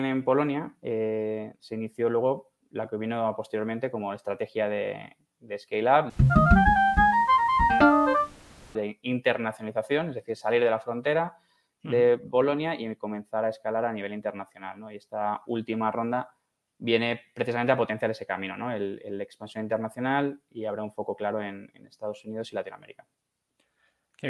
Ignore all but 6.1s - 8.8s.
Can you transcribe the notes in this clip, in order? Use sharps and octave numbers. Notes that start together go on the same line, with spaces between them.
C3
F5
D#3 D#5
F5
G3
G5
G#3 G#5
G5
G#3 G#5
A#5
C6
A#5
C6
C4 A#5
A#3 G5
D4 F5
D#5
C5
D5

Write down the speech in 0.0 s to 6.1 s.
en Polonia se inició luego la que vino posteriormente como estrategia de, de scale-up,